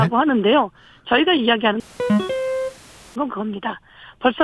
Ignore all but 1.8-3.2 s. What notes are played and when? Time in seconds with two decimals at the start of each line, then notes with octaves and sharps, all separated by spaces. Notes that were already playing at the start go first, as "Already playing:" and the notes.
2.00 B4
2.10 G#3
2.20 F#4
2.29 C5